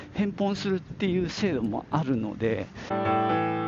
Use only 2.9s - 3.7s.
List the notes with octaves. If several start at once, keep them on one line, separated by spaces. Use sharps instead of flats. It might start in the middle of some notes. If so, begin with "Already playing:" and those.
Already playing: A2 G3 D4
A2
E3